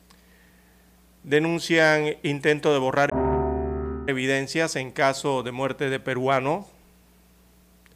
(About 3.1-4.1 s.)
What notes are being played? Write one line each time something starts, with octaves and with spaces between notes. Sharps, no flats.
D2 C3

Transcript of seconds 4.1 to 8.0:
evidencias en caso de muerte de peruano.